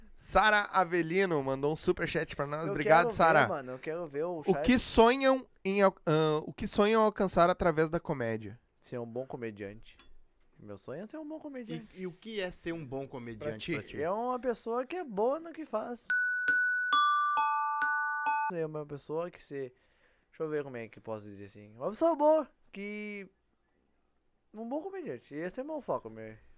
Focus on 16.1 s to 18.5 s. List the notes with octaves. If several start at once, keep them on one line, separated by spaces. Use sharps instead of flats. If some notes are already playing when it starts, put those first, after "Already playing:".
Already playing: F#6
F#6
D6
A5
F#6
A5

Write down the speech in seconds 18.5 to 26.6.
É uma pessoa que se. Deixa eu ver como é que posso dizer assim. Uma pessoa boa que. Um bom comediante. Esse é meu foco, meu.